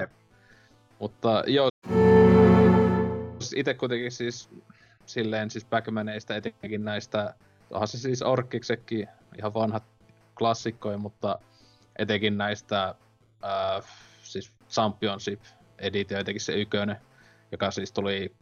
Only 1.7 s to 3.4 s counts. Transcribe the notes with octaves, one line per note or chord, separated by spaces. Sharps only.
F2 A#2 F#3 A4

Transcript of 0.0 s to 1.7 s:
Jep. mutta joo,